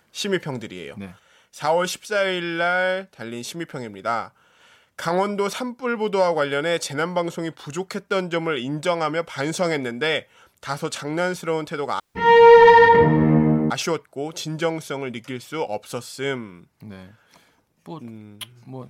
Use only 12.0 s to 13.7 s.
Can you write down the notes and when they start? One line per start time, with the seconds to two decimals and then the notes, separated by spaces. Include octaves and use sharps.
12.19 A#4
12.99 D#2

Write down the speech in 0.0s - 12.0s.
심의평들이에요. 네. 4월 14일 날 달린 심의평입니다. 강원도 산불 보도와 관련해 재난 방송이 부족했던 점을 인정하며 반성했는데 다소 장난스러운 태도가